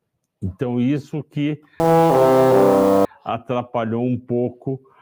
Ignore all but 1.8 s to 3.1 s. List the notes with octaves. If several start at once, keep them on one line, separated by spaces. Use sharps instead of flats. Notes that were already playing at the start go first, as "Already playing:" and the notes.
Already playing: E3
C3
G2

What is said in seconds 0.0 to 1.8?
Então isso que